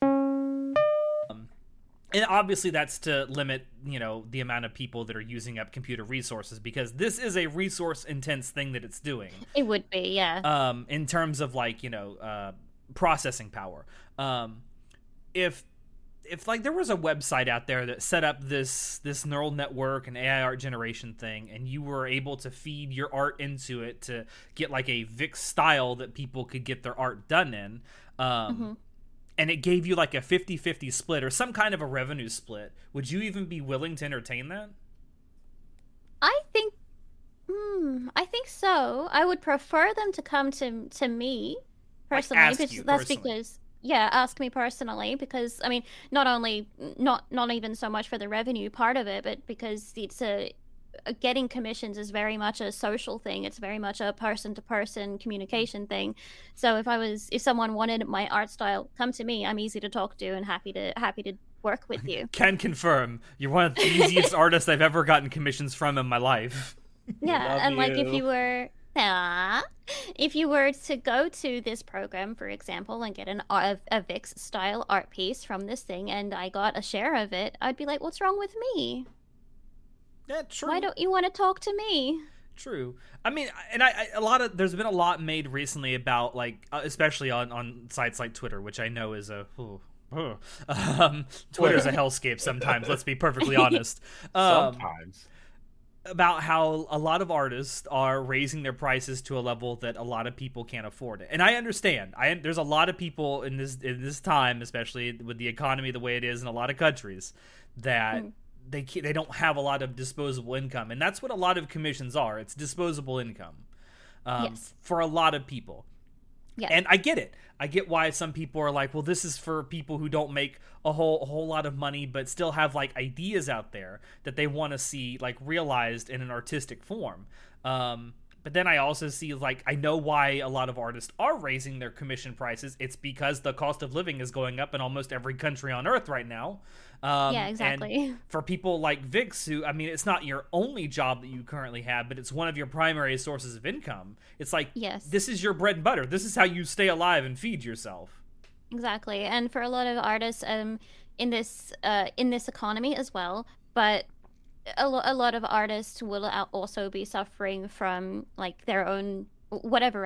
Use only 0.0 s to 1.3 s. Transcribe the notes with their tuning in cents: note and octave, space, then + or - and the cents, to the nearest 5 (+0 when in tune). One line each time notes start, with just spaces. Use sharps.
C#4 -25
D5 +45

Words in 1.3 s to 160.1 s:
Um, and obviously that's to limit you know the amount of people that are using up computer resources because this is a resource intense thing that it's doing. It would be yeah. Um in terms of like you know uh processing power. Um if if like there was a website out there that set up this this neural network and AI art generation thing and you were able to feed your art into it to get like a Vix style that people could get their art done in um mm-hmm and it gave you like a 50-50 split or some kind of a revenue split would you even be willing to entertain that i think hmm, i think so i would prefer them to come to to me personally like because that's personally. because yeah ask me personally because i mean not only not not even so much for the revenue part of it but because it's a getting commissions is very much a social thing. It's very much a person to person communication thing. So if I was if someone wanted my art style, come to me. I'm easy to talk to and happy to happy to work with you. Can confirm. You're one of the easiest artists I've ever gotten commissions from in my life. Yeah, and like if you were Ah, if you were to go to this program, for example, and get an a, a Vix style art piece from this thing, and I got a share of it, I'd be like, "What's wrong with me?" Yeah, true. Why don't you want to talk to me? True. I mean, and I, I, a lot of there's been a lot made recently about like, uh, especially on on sites like Twitter, which I know is a. Ooh, ooh. Um, Twitter's a hellscape sometimes. let's be perfectly honest. Um, sometimes about how a lot of artists are raising their prices to a level that a lot of people can't afford it. And I understand. I there's a lot of people in this in this time, especially with the economy the way it is in a lot of countries, that mm they they don't have a lot of disposable income, and that's what a lot of commissions are. It's disposable income um, yes. for a lot of people. Yeah. And I get it. I get why some people are like, well, this is for people who don't make a whole a whole lot of money, but still have like ideas out there that they want to see like realized in an artistic form. Um, but then I also see like I know why a lot of artists are raising their commission prices. It's because the cost of living is going up in almost every country on earth right now. Um, yeah, exactly. for people like Vix, who I mean, it's not your only job that you currently have, but it's one of your primary sources of income. It's like yes, this is your bread and butter. This is how you stay alive and feed yourself. Exactly, and for a lot of artists, um, in this uh, in this economy as well, but a, lo- a lot of artists will also be suffering from like their own whatever